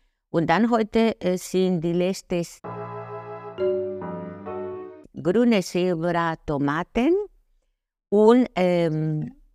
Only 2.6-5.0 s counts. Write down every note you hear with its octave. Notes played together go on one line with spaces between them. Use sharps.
A#1 G#4 E5
G2 F#4 D5
F2
F#4 A4 D#5
D#4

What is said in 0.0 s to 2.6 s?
Und dann heute äh, sind die letzten